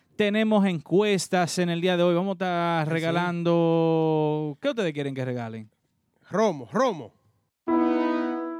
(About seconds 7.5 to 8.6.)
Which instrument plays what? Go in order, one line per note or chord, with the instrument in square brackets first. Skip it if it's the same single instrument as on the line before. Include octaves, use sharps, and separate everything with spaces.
[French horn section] B3 [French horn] D#4 [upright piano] E4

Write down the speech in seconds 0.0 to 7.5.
Tenemos encuestas en el día de hoy. Vamos a estar regalando... ¿Qué ustedes quieren que regalen? Romo, Romo.